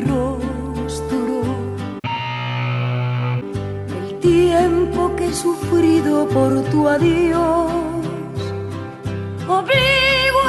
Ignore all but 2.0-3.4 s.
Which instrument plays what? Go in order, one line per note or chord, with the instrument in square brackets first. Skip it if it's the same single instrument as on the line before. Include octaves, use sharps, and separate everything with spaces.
[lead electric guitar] B2 A#5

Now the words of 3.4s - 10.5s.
el tiempo que he sufrido por tu adiós. Obligo